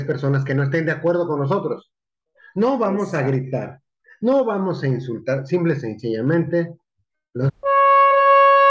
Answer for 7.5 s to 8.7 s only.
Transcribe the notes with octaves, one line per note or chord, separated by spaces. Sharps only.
C#5
C#5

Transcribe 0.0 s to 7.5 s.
personas que no estén de acuerdo con nosotros. No vamos a gritar, no vamos a insultar, simple y sencillamente los